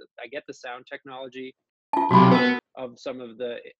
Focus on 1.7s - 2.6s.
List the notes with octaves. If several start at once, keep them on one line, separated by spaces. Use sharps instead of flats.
F4 A5
B1 C3 F#4 B5
B3 A#4 B4